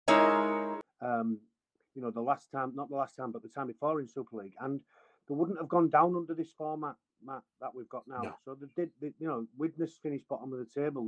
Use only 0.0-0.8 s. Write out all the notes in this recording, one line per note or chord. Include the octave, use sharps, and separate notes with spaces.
G#3 D#4 E4 A#4 C#5 A#5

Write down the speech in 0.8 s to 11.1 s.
Um, you know, the last time, not the last time, but the time before in Super League, and they wouldn't have gone down under this format, Matt, that we've got now. No. So they did, they, you know, Widnes finished bottom of the table.